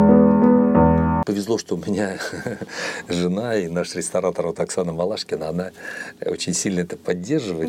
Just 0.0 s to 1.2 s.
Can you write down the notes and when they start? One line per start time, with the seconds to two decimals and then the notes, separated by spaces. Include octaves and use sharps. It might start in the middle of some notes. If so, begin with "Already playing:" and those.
Already playing: E2 G#3
0.09 B3
0.42 B3
0.75 E2